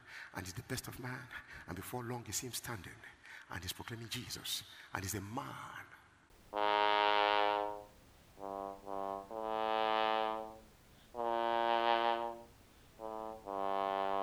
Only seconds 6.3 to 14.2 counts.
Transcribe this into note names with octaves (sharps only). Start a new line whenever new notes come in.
G#2
G2
G2
A2
A#2
A2
G2